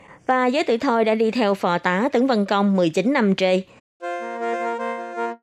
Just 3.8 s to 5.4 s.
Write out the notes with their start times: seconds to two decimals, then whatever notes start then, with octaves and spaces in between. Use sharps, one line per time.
4.02 F4 C5
4.21 A#3
4.40 F4 A#4
4.52 C5
4.60 A#3
4.65 A#4
4.78 A#3 C5
4.97 F4
5.17 A#3 A#4